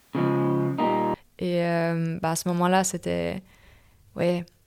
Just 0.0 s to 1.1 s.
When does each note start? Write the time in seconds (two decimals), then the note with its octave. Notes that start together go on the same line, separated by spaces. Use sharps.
0.15 C#3 F3 G#3
0.78 A#2 G3 A#3 D#4